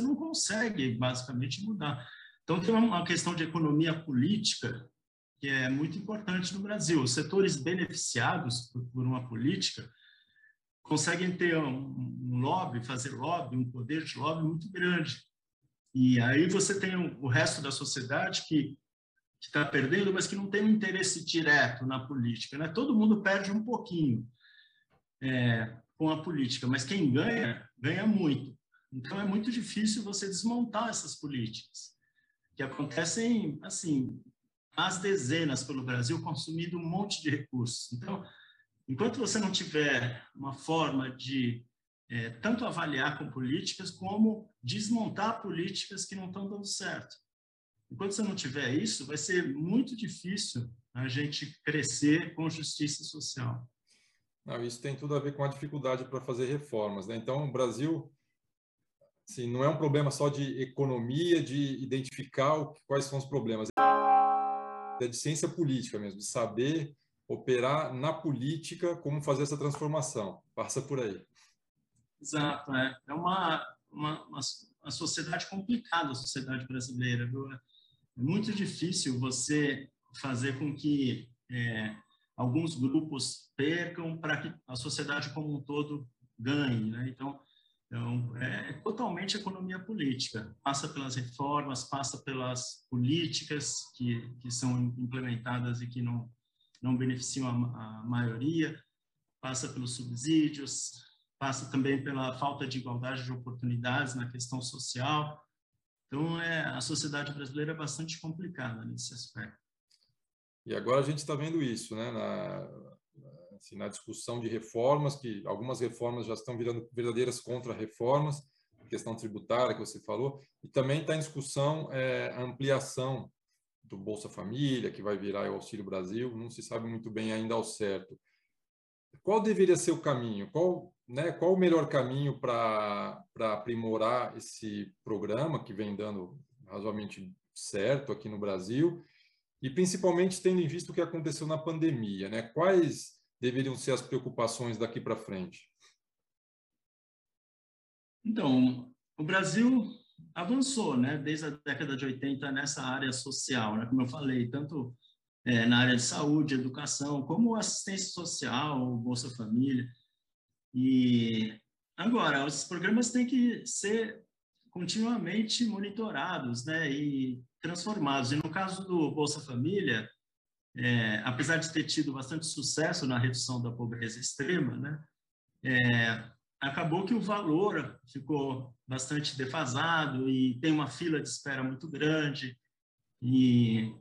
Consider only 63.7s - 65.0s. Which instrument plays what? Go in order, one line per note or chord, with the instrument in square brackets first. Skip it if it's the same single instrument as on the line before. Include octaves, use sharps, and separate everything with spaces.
[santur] G#3 C#4 G5 E6